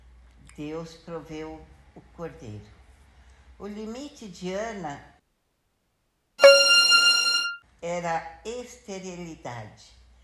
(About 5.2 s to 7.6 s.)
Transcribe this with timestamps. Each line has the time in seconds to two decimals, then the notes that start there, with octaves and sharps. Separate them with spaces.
6.44 C#5 F6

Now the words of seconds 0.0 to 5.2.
Deus proveu o cordeiro. O limite de Ana